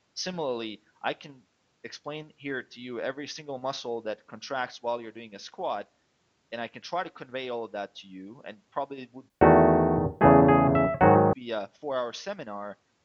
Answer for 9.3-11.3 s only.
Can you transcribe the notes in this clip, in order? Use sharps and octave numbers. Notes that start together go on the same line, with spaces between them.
E2 D#3 A3 F#4
E2 C#3 E3 A3 G#4
G#4
E5
G#2 D#3 F#3 F#4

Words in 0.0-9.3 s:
Similarly, I can explain here to you every single muscle that contracts while you're doing a squat, and I can try to convey all of that to you, and probably it would